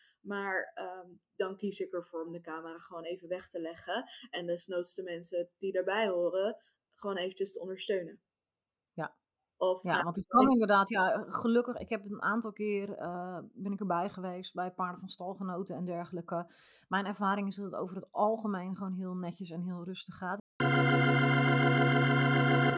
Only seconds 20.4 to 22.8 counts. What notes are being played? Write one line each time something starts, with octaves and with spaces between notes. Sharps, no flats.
C#3 B3 F4 F5 G6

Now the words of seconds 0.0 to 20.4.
Maar um, dan kies ik ervoor om de camera gewoon even weg te leggen. En desnoods de mensen die daarbij horen, gewoon eventjes te ondersteunen. Of, ja, want het kan inderdaad, ja, gelukkig, ik heb een aantal keer, uh, ben ik erbij geweest bij paarden van stalgenoten en dergelijke. Mijn ervaring is dat het over het algemeen gewoon heel netjes en heel rustig gaat.